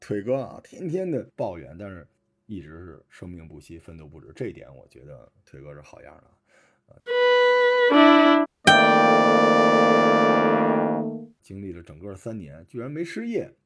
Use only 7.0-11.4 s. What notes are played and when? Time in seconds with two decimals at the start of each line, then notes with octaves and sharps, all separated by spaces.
7.12 B4
7.91 D4 E4
8.67 A1 F2 D#3 A3 A#3 D5 G5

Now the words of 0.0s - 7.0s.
腿哥啊，天天的抱怨，但是一直是生命不息、奋斗不止。这一点我觉得腿哥是好样的啊！